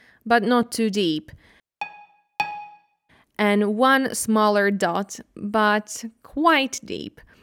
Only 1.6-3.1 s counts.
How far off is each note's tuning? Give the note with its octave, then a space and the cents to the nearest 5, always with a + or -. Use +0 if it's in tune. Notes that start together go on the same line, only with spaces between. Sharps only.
G#5 -5
G#5 +0